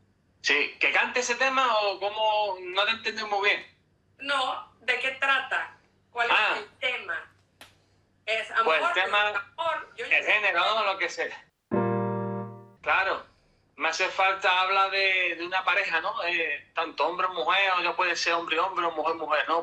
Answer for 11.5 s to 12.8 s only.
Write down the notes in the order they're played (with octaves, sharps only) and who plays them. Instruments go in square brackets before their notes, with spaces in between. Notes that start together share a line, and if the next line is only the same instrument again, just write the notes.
[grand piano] A#2 G3 A#3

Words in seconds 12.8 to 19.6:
Claro. Me hace falta habla de, de una pareja, ¿no? Eh, tanto hombre o mujer, o ya puede ser hombre hombre o mujer mujer, ¿no?